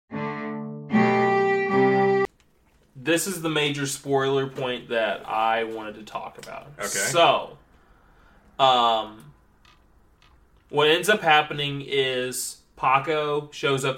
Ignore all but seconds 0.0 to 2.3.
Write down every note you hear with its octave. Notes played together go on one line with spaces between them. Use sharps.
D3 A3
B2 F#3 A3 G4
C3 G3 G4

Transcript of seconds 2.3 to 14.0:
this is the major spoiler point that I wanted to talk about. Okay. So, um, what ends up happening is Paco shows up